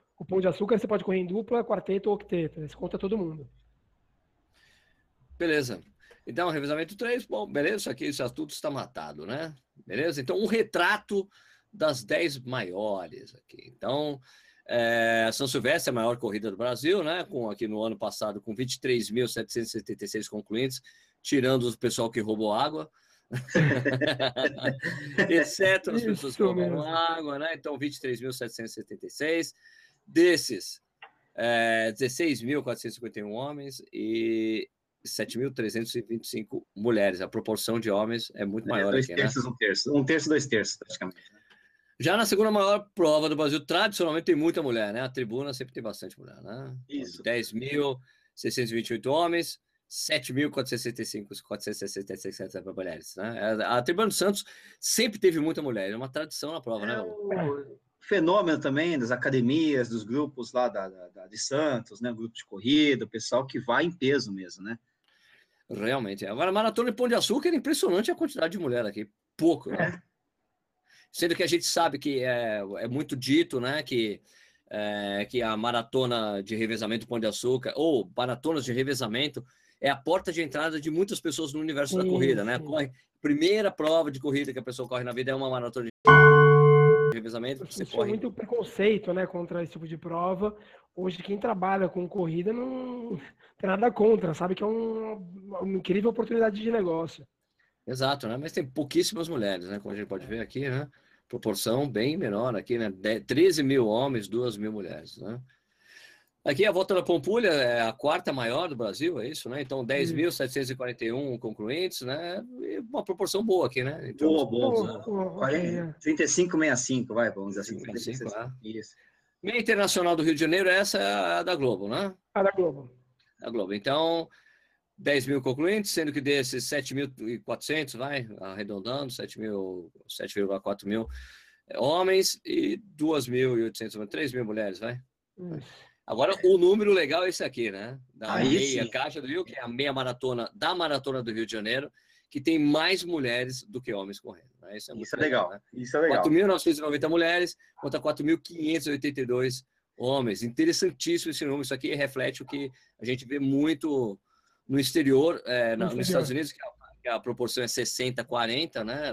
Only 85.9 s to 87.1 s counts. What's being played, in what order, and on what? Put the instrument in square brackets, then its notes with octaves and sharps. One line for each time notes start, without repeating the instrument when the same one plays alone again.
[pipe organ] D3 [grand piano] C6 C#6 F#6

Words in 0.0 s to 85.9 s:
o pão de açúcar você pode correr em dupla, quarteto ou octeto, né? você conta todo mundo. Beleza. Então, revezamento 3, bom, beleza, isso aqui, isso tudo está matado, né? Beleza? Então, um retrato das 10 maiores aqui. Então, é, São Silvestre é a maior corrida do Brasil, né? Com aqui no ano passado com 23.776 concluintes, tirando o pessoal que roubou água. Exceto as pessoas que roubaram água, né? Então, 23.776. Desses, é, 16.451 homens e 7.325 mulheres. A proporção de homens é muito é, maior dois aqui, terços, né? Um terço, um terço, dois terços, praticamente. Né? Já na segunda maior prova do Brasil, tradicionalmente tem muita mulher, né? A tribuna sempre tem bastante mulher, né? Isso. 10.628 homens, 7.465 466 mulheres, né? A, a tribuna do Santos sempre teve muita mulher, é uma tradição na prova, né, é né? O fenômeno também das academias, dos grupos lá da, da, de Santos, né? Grupo de corrida, o pessoal que vai em peso mesmo, né? Realmente. Agora, maratona de Pão de Açúcar é impressionante a quantidade de mulher aqui. Pouco, né? É. Sendo que a gente sabe que é, é muito dito, né, que é, que a maratona de revezamento Pão de Açúcar, ou maratonas de revezamento, é a porta de entrada de muitas pessoas no universo da corrida, né? Corre, primeira prova de corrida que a pessoa corre na vida é uma maratona de